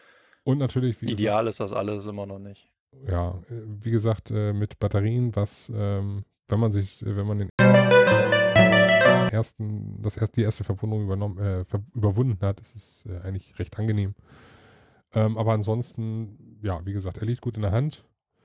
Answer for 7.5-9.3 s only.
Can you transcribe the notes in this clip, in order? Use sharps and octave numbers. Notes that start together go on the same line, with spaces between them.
B2 G3 C5
D5
B4
A2 F#3 C5
D5
A2 F#3 E5
D5
E5
C5
B2 F#3 D5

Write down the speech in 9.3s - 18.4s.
ersten, das erste, die erste Verwundung übernommen, äh, überwunden hat, ist es äh, eigentlich recht angenehm. Ähm, aber ansonsten, ja, wie gesagt, er liegt gut in der Hand.